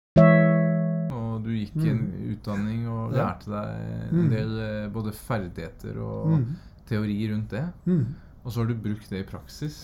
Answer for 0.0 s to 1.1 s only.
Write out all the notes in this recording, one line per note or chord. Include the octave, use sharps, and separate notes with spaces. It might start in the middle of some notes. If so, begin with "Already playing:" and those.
E3 G#3 C#5 E5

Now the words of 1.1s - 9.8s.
Ja. Og du gikk mm. en utdanning og ja. lærte deg en mm. del uh, både ferdigheter og teori rundt det. Og så har du brukt det i praksis.